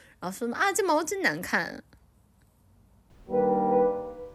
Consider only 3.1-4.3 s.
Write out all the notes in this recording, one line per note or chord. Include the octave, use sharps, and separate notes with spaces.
G2 D#3 G3 A#3 B4
B4